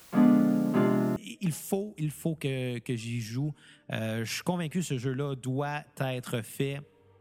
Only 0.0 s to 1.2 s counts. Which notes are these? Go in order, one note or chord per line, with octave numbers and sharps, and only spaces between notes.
D3 F3 G#3 B3 D4
C3 G#3 D4 F4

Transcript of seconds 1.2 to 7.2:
il faut, il faut que, que j'y joue. Euh, je suis convaincu que ce jeu-là doit être fait